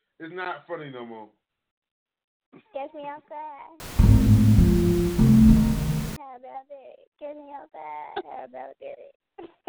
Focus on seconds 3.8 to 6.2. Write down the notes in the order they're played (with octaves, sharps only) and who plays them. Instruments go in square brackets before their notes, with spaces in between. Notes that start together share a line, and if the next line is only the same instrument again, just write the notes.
[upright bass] G#1 A2
F3
C2 A3
D#3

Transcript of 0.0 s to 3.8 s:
it's not funny no more. Get me outside.